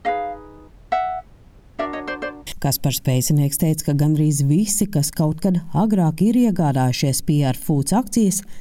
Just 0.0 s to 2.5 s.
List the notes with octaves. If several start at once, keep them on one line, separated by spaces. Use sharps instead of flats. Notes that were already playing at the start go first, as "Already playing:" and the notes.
D#4 G#4 B4 D#5 F5
E5 F#5
D4 F#4 A#4 D5 E5
C#5 D#5
C5 D5
C5 D5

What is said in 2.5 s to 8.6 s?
Kaspars Pēcinieks teica, ka gandrīz visi, kas kaut kad agrāk ir iegādājušies Foods akcijas,